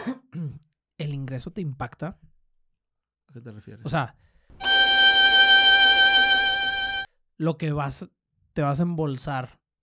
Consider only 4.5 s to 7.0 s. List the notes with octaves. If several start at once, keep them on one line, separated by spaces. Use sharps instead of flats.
G5 G6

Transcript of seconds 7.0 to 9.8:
lo que vas, te vas a embolsar